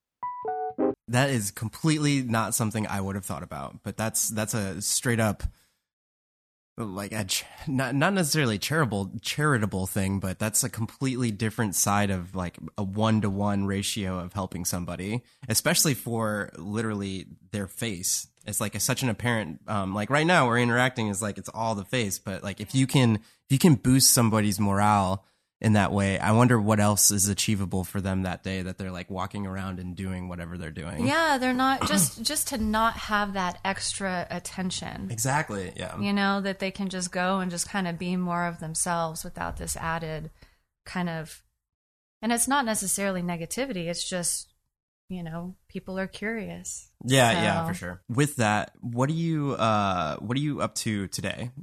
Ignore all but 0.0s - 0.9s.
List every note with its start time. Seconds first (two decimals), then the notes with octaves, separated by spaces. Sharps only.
0.23 B5
0.45 A4 F#5
0.78 C4 D#4 G4 G#4 C5